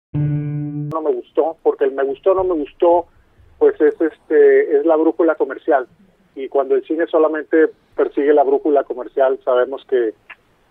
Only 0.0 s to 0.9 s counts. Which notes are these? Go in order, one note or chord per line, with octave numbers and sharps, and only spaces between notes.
D3